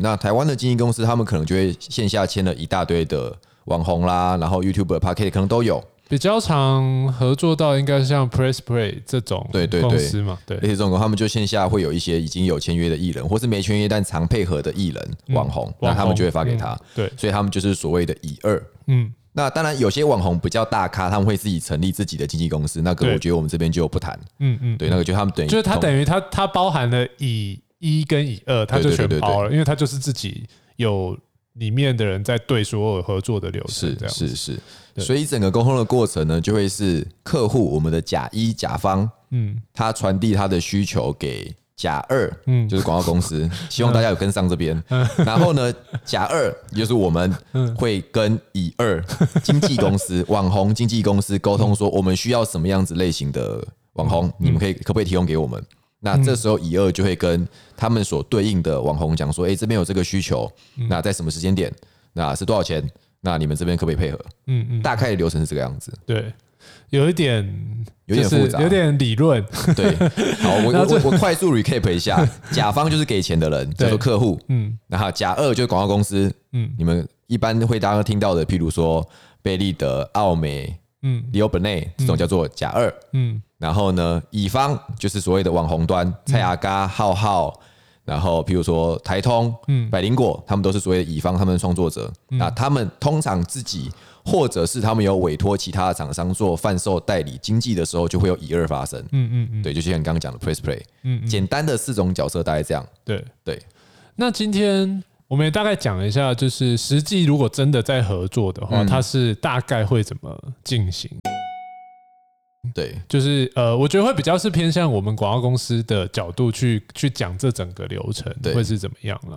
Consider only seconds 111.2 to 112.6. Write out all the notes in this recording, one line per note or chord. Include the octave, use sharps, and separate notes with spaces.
F#5